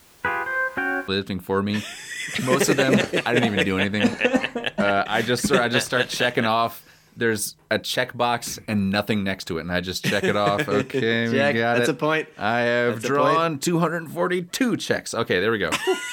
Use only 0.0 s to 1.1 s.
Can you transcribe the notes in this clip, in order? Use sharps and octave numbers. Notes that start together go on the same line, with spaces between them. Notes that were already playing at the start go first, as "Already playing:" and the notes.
F4 G4 G#4 B4
C5
C#4 F#4 C#5 G5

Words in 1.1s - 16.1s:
lifting for me. Most of them, I didn't even do anything. Uh, I just, I just start checking off. There's a checkbox and nothing next to it, and I just check it off. Okay, we got That's it. a point. I have That's drawn 242 checks. Okay, there we go.